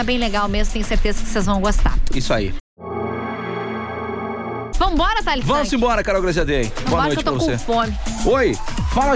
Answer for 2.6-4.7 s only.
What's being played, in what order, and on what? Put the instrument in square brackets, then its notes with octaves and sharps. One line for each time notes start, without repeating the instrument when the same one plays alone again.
[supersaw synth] F2 A#2 A3 G4 G#4 C#6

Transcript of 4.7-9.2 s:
Vambora, Thales Vamos embora, Carol Graziadei. Boa noite que eu tô você. com fome. Oi, fala